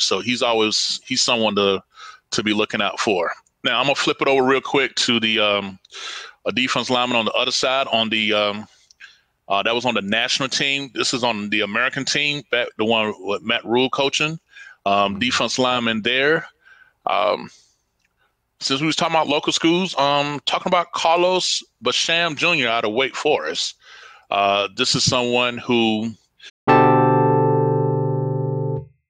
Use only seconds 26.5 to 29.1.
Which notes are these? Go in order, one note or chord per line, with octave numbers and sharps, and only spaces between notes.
B2 D3 G4 A4 C5 A5